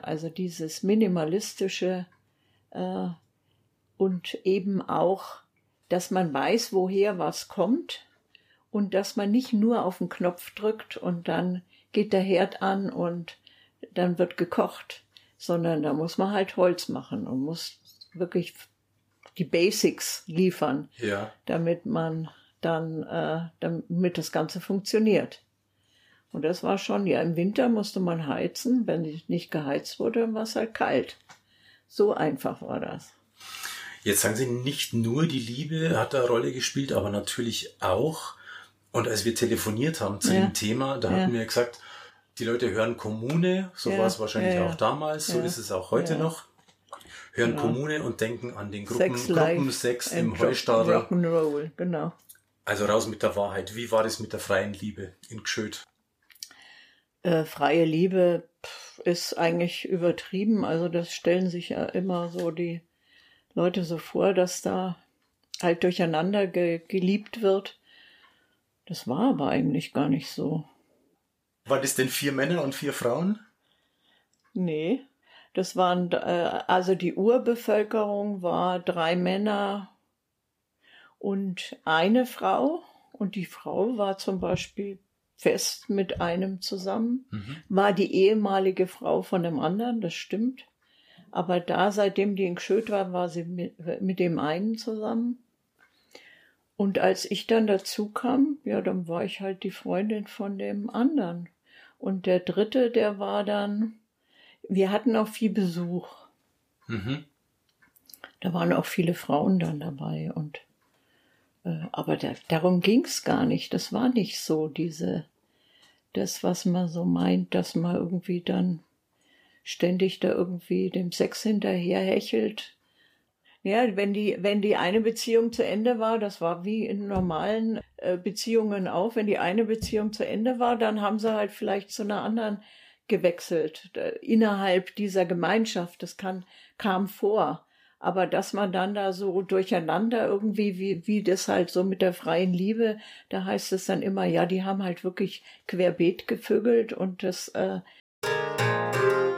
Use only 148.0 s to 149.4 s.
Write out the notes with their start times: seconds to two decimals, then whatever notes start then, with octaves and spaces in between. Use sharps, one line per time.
148.23 D3 G#3 A#4
148.58 A#2 F3 G#3
148.93 C3 F3 G#3 G4
149.10 F4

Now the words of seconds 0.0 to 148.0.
Also dieses minimalistische äh, und eben auch, dass man weiß, woher was kommt und dass man nicht nur auf den Knopf drückt und dann geht der Herd an und dann wird gekocht, sondern da muss man halt Holz machen und muss wirklich die Basics liefern, Ja. damit man dann, äh, damit das Ganze funktioniert. Und das war schon, ja, im Winter musste man heizen. Wenn nicht geheizt wurde, dann war es halt kalt. So einfach war das. Jetzt sagen Sie, nicht nur die Liebe hat da eine Rolle gespielt, aber natürlich auch. Und als wir telefoniert haben zu Ja. dem Thema, da hatten wir gesagt, die Leute hören Kommune, so war es wahrscheinlich auch damals, so ist es auch heute noch. Hören Genau. Kommune und denken an den Gruppen, Sex Life Gruppensex im Heustadel. Rock'n'Roll, genau. Also raus mit der Wahrheit. Wie war das mit der freien Liebe in Gschöd? Äh, freie Liebe ist eigentlich übertrieben. Also das stellen sich ja immer so die Leute so vor, dass da halt durcheinander ge geliebt wird. Das war aber eigentlich gar nicht so. War das denn vier Männer und vier Frauen? Nee, das waren, äh, also die Urbevölkerung war drei Männer und eine Frau. Und die Frau war zum Beispiel fest mit einem zusammen, war die ehemalige Frau von dem anderen, das stimmt. Aber da, seitdem die in Gschöd war, war sie mit, mit dem einen zusammen. Und als ich dann dazu kam, ja, dann war ich halt die Freundin von dem anderen. Und der dritte, der war dann, wir hatten auch viel Besuch. Mhm. Da waren auch viele Frauen dann dabei und äh, aber da, darum ging's gar nicht. Das war nicht so diese das, was man so meint, dass man irgendwie dann ständig da irgendwie dem Sex hinterher hechelt. Ja, wenn die, wenn die eine Beziehung zu Ende war, das war wie in normalen äh, Beziehungen auch, wenn die eine Beziehung zu Ende war, dann haben sie halt vielleicht zu einer anderen gewechselt, äh, innerhalb dieser Gemeinschaft. Das kann, kam vor. Aber dass man dann da so durcheinander irgendwie, wie, wie das halt so mit der freien Liebe, da heißt es dann immer, ja, die haben halt wirklich querbeet gevögelt und das, äh,